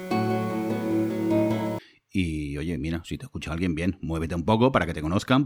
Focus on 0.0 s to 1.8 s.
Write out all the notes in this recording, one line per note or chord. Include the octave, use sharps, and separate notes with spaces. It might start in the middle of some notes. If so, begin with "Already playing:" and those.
Already playing: F#3
A2 F#4
F#3
A2
F#3 B3
A2
F#3
A2 D#4
F#3 E4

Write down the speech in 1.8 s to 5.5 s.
Y oye, mira, si te escucha alguien bien, muévete un poco para que te conozcan,